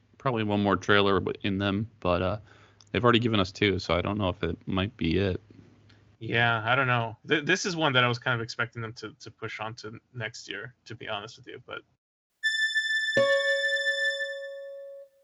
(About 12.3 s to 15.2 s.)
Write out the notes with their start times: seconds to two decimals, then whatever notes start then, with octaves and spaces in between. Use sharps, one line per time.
12.43 A6
13.17 C#5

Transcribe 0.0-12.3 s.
Probably one more trailer in them, but uh, they've already given us two, so I don't know if it might be it. Yeah, I don't know. Th- this is one that I was kind of expecting them to, to push on to next year, to be honest with you, but